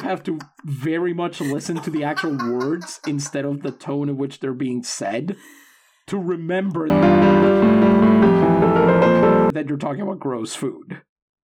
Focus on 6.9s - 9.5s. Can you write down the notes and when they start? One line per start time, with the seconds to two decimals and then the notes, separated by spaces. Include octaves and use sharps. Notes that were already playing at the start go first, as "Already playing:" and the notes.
Already playing: E2 G2 G3 D4
7.02 G2 F4
7.22 G3
7.42 G3
7.62 A2
7.82 G3
8.02 A2
8.22 F2 G4
8.42 E3
8.62 F2 A4
8.76 A#4
8.82 F2
8.88 C5
9.02 A#2 C5
9.23 G3 A4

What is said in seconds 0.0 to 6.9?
have to very much listen to the actual words instead of the tone in which they're being said to remember